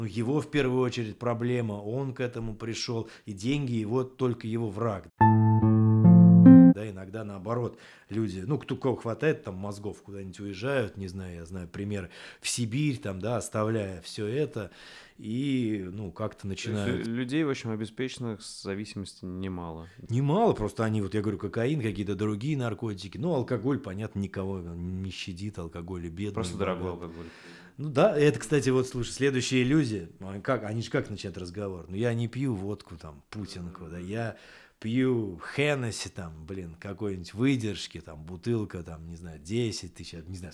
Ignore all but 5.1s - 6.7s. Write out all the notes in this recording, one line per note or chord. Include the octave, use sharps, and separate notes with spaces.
A2 A5
A2
F3
C4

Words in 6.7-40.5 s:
да, иногда наоборот, люди, ну, кто кого хватает там мозгов куда-нибудь уезжают, не знаю, я знаю пример, в Сибирь, там, да, оставляя все это, и, ну, как-то начинают... людей, в общем, обеспеченных с зависимости немало. Немало, просто они, вот я говорю, кокаин, какие-то другие наркотики, ну, алкоголь, понятно, никого не щадит, алкоголь и бедный. Просто дорогой алкоголь. Ну да, это, кстати, вот, слушай, следующая иллюзия, как, они же как начинают разговор? Ну, я не пью водку, там, путинку, да, я пью Хеннесси, там, блин, какой-нибудь выдержки, там, бутылка, там, не знаю, 10 тысяч, не знаю,